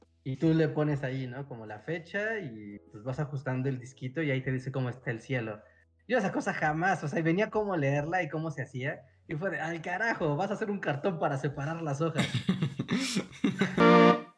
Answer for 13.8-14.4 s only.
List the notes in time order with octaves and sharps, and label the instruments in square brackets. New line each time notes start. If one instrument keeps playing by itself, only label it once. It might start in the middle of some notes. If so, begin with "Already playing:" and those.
Already playing: [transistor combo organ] F3 A#3 D4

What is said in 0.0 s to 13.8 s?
Y tú le pones ahí, ¿no? Como la fecha y pues vas ajustando el disquito y ahí te dice cómo está el cielo. Yo esa cosa jamás, o sea, y venía cómo leerla y cómo se hacía. Y fue de, al carajo, vas a hacer un cartón para separar las hojas.